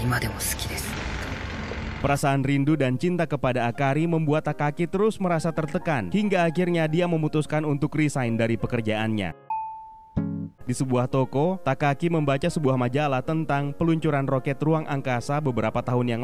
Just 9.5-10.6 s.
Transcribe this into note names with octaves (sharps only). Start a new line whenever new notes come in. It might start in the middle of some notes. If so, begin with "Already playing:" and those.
Already playing: A5
G2 E3 G#3 C#4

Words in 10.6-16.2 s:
Di sebuah toko, Takaki membaca sebuah majalah tentang peluncuran roket ruang angkasa beberapa tahun yang